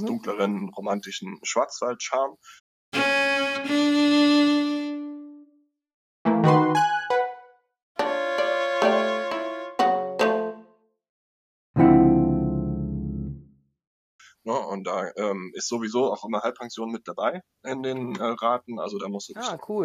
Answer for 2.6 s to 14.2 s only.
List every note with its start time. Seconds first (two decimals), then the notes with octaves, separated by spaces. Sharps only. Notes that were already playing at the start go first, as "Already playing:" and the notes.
2.93 C#4
3.67 D4
6.25 E3 A3 A#3
6.44 D#3 F#4 B4 C6
6.75 G#5 F#6
7.10 B4 F#5
7.99 D4 F4 C#5
8.38 D5
8.82 A3 G4 D5
9.31 E4
9.79 C#3 F#3 F#4
10.19 F3 A3 C5
11.76 C#2 D3 F3 C4 E4 F#5